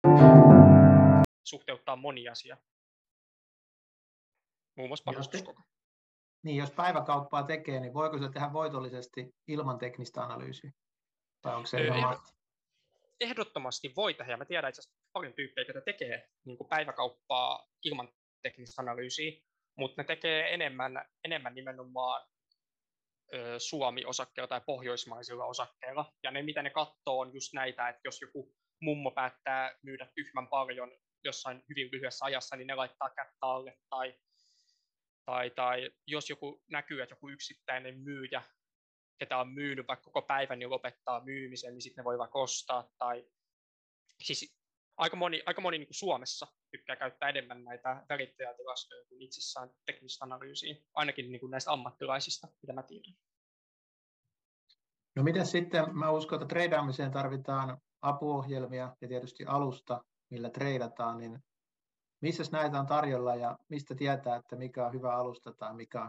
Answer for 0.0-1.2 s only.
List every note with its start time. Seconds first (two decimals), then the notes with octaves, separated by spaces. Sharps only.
0.04 D3 F3
0.19 C3 D#3
0.34 A#2 D3
0.49 G2 A#2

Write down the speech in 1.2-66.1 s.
suhteuttaa moni asia. Muun muassa panostuskoko. Niin, jos päiväkauppaa tekee, niin voiko se tehdä voitollisesti ilman teknistä analyysiä? Tai onko se ihan ehdottomasti voi tehdä, ja mä tiedän itse asiassa paljon tyyppejä, jotka tekee niin kuin päiväkauppaa ilman teknistä analyysiä, mutta ne tekee enemmän, enemmän nimenomaan ö, Suomi-osakkeilla tai pohjoismaisilla osakkeilla, ja ne mitä ne katsoo on just näitä, että jos joku mummo päättää myydä tyhmän paljon jossain hyvin lyhyessä ajassa, niin ne laittaa kättä alle, tai, tai, tai jos joku näkyy, että joku yksittäinen myyjä ketä on myynyt vaikka koko päivän, niin lopettaa myymisen, niin sitten ne voi vaikka ostaa. Tai... Siis aika moni, aika moni niin kuin Suomessa tykkää käyttää enemmän näitä välittäjätilastoja kuin itsessään teknistä analyysiä, ainakin niin kuin näistä ammattilaisista, mitä mä tiedän. No miten sitten, mä uskon, että treidaamiseen tarvitaan apuohjelmia ja tietysti alusta, millä treidataan, niin missä näitä on tarjolla ja mistä tietää, että mikä on hyvä alusta tai mikä on